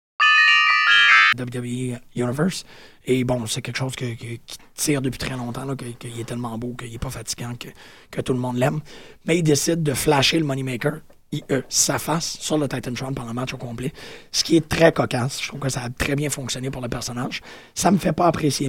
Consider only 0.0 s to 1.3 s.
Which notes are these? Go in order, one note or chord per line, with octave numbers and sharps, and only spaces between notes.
D6 D#6 A6 D#7 F#7
A#6 D#7
D7 F7 F#7
D6 B6 D7
F6 G#6 E7 F#7 G7
E6 G6 A6 C7 C#7 D#7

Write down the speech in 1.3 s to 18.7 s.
WWE Universe. Et bon, c'est quelque chose qui tire depuis très longtemps, qu'il est tellement beau, qu'il n'est pas fatigant, que, tout le monde l'aime. Mais il décide de flasher le Moneymaker, IE, sa face, sur le Titantron pendant le match au complet. Ce qui est très cocasse. Je trouve que ça a très bien fonctionné pour le personnage. Ça me fait pas apprécier